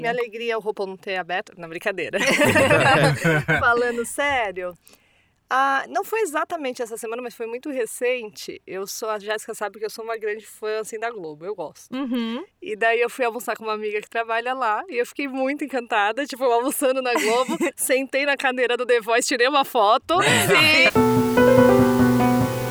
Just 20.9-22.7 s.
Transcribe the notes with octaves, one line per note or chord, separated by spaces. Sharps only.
B2 A4
B2
B2 B4
C5
B2 B4
G4
B2
B2
B3
B2